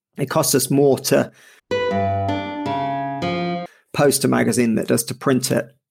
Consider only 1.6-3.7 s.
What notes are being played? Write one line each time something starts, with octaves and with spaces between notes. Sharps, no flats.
B4
G2
D4
C#3
F3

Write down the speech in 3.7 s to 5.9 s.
post a magazine than it does to print it